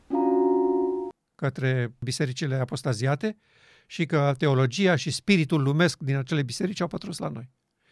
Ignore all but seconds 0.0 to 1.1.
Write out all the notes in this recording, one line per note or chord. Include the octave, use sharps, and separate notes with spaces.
C#4 D4 F4 F#4 F5 A#5